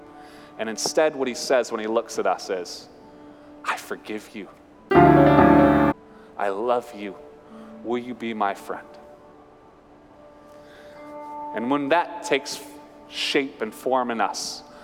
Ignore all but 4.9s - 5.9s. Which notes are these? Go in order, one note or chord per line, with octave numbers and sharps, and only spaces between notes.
G4
D2 D3 F3 F4
E4
C#4
D4
D2 D3 F3 E4
C#4